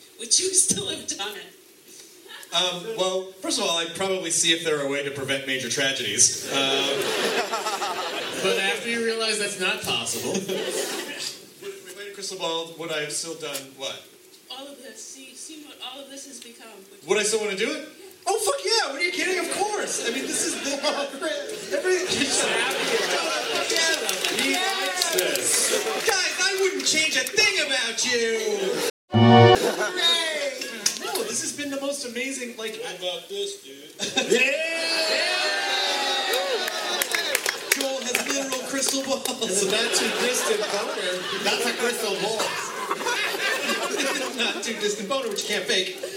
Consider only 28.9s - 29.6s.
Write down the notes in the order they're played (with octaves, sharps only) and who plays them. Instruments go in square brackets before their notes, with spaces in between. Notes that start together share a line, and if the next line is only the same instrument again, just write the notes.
[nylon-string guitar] A#2 [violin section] F#4 A#4 D5 F#5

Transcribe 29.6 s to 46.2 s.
Hooray! No, this has been the most amazing. Like, how about this, dude? yeah. Joel has literal crystal balls. It's a not too distant boner. That's a crystal ball. not too distant boner, which you can't fake.